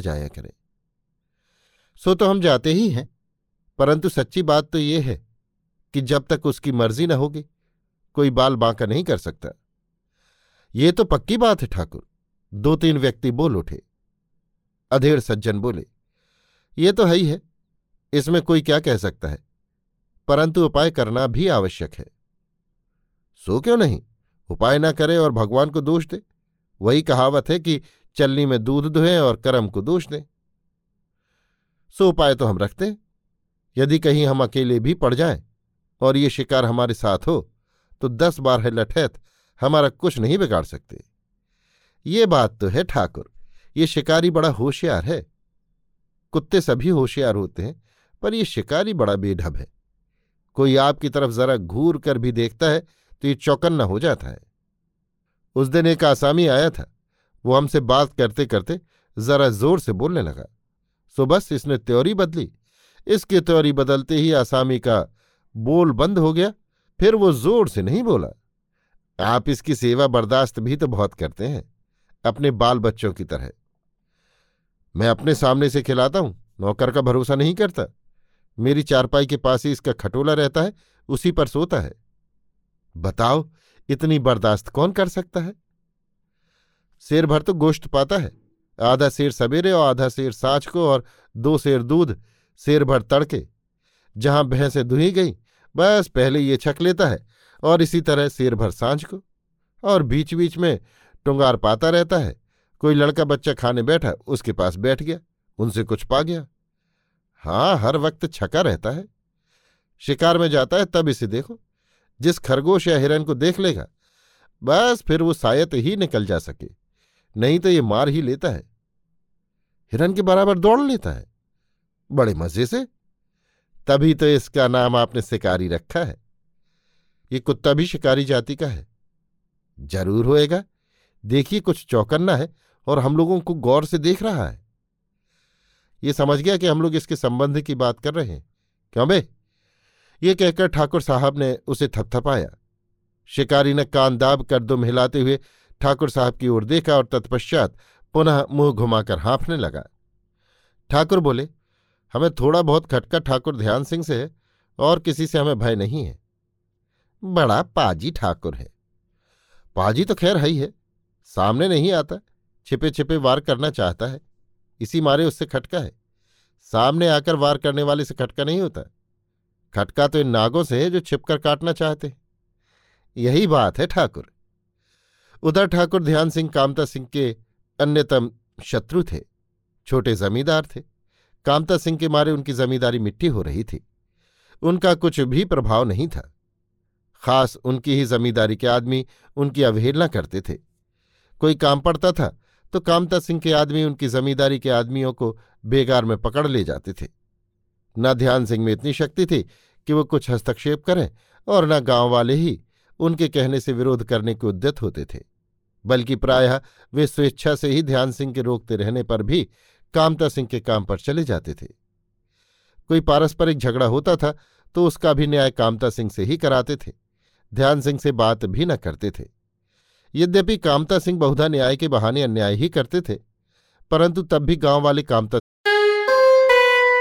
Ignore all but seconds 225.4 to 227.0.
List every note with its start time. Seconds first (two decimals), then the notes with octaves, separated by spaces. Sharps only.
225.66 G#4
226.08 C5
226.50 B4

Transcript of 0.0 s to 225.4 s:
जाया करें। सो तो हम जाते ही हैं, परंतु सच्ची बात तो ये है कि जब तक उसकी मर्ज़ी न होगी, कोई बाल बांका नहीं कर सकता। ये तो पक्की बात है, ठाकुर। दो तीन व्यक्ति बोल उठे। अधेड़ सज्जन बोले ये तो है ही है। इसमें कोई क्या कह सकता है? परंतु उपाय करना भी आवश्यक है। सो क्यों नहीं? उपाय ना करे और भगवान को दोष दे। वही कहावत है कि चलनी में दूध दुहें और कर्म को दोष दें। सो उपाय तो हम रखते यदि कहीं हम अकेले भी पड़ जाएँ और ये शिकार हमारे साथ हो तो दस बार है लठैत, हमारा कुछ नहीं बिगाड़ सकते। ये बात तो है ठाकुर। ये शिकारी बड़ा होशियार है। कुत्ते सभी होशियार होते हैं, पर यह शिकारी बड़ा बेढब है। कोई आपकी तरफ़ जरा घूर कर भी देखता है तो ये चौकन्ना हो जाता है। उस दिन एक आसामी आया था। वो हमसे बात करते करते जरा ज़ोर से बोलने लगा। सो बस इसने त्योरी बदली। इसकी त्योरी बदलते ही आसामी का बोल बंद हो गया। फिर वो ज़ोर से नहीं बोला। आप इसकी सेवा बर्दाश्त भी तो बहुत करते हैं, अपने बाल बच्चों की तरह। मैं अपने सामने से खिलाता हूँ। नौकर का भरोसा नहीं करता। मेरी चारपाई के पास ही इसका खटोला रहता है, उसी पर सोता है। बताओ, इतनी बर्दाश्त कौन कर सकता है? शेर भर तो गोश्त पाता है। आधा शेर सवेरे और आधा शेर साँच को और दो शेर दूध, शेर भर तड़के। जहाँ भैंसें दुही गई, बस पहले ये छक लेता है और इसी तरह शेर भर साँझ को। और बीच बीच में टुंगार पाता रहता है। कोई लड़का बच्चा खाने बैठा, उसके पास बैठ गया, उनसे कुछ पा गया। हाँ हर वक्त छका रहता है। शिकार में जाता है, तब इसे देखो। जिस खरगोश या हिरन को देख लेगा, बस फिर वो शायद ही निकल जा सके। नहीं तो ये मार ही लेता है। हिरन के बराबर दौड़ लेता है। बड़े मज़े से। तभी तो इसका नाम आपने शिकारी रखा है। ये कुत्ता भी शिकारी जाति का है। ज़रूर होएगा। देखिए कुछ चौकन्ना है और हम लोगों को गौर से देख रहा है। ये समझ गया कि हम लोग इसके संबंध की बात कर रहे हैं। क्यों बे? ये कहकर ठाकुर साहब ने उसे थपथपाया। शिकारी ने कान दाब कर दुम हिलाते हुए ठाकुर साहब की ओर देखा और तत्पश्चात पुनः मुँह घुमाकर हाँफने लगा। ठाकुर बोले, हमें थोड़ा बहुत खटका ठाकुर ध्यान सिंह से है और किसी से हमें भय नहीं है। बड़ा पाजी ठाकुर है। पाजी तो खैर है ही है। सामने नहीं आता छिपे छिपे वार करना चाहता है। इसी मारे उससे खटका है। सामने आकर वार करने वाले से खटका नहीं होता। खटका तो इन नागों से है जो छिपकर काटना चाहते। यही बात है, ठाकुर। उधर ठाकुर ध्यान सिंह, कामता सिंह के अन्यतम शत्रु थे। छोटे जमींदार थे। कामता सिंह के मारे उनकी जमींदारी मिट्टी हो रही थी। उनका कुछ भी प्रभाव नहीं था। खास उनकी ही जमींदारी के आदमी उनकी अवहेलना करते थे। कोई काम पड़ता था तो कामता सिंह के आदमी उनकी जमींदारी के आदमियों को बेगार में पकड़ ले जाते थे। न ध्यान सिंह में इतनी शक्ति थी कि वो कुछ हस्तक्षेप करें और न गाँव वाले ही उनके कहने से विरोध करने के उद्यत होते थे। बल्कि प्रायः वे स्वेच्छा से ही ध्यान सिंह के रोकते रहने पर भी कामता सिंह के काम पर चले जाते थे। कोई पारस्परिक झगड़ा होता था तो उसका भी न्याय कामता सिंह से ही कराते थे। ध्यान सिंह से बात भी न करते थे। यद्यपि कामता सिंह बहुधा न्याय के बहाने अन्याय ही करते थे, परंतु तब भी गाँव वाले कामता